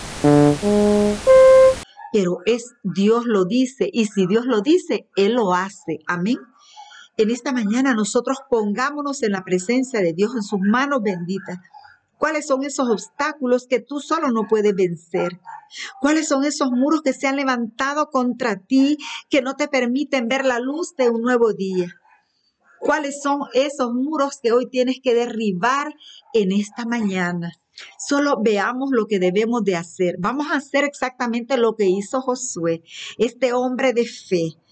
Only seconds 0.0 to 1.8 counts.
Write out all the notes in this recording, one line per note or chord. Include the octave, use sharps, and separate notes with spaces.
D3
G#3
C5